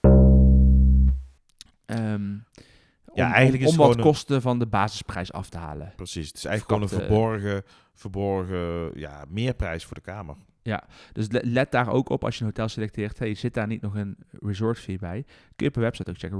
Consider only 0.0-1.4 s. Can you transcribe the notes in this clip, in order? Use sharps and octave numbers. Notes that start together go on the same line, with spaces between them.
C2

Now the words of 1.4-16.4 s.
Ehm, Ja, om, eigenlijk om, is om wat kosten van de basisprijs af te halen. Precies. Het is eigenlijk gewoon een verborgen, verborgen ja, meerprijs voor de kamer. Dus le- let daar ook op als je een hotel selecteert. Hey, zit daar niet nog een resort fee bij? Kun je op een website ook checken.